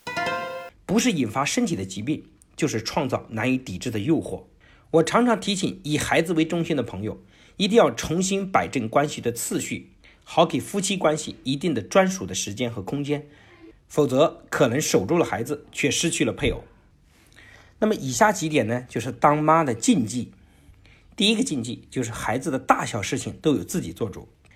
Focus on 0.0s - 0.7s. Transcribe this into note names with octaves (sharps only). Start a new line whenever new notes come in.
B4
F4
C5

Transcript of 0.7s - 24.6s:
不是引发身体的疾病，就是创造难以抵制的诱惑。我常常提醒以孩子为中心的朋友，一定要重新摆正关系的次序。好给夫妻关系一定的专属的时间和空间，否则可能守住了孩子，却失去了配偶。那么以下几点呢，就是当妈的禁忌。第一个禁忌就是孩子的大小事情都有自己做主，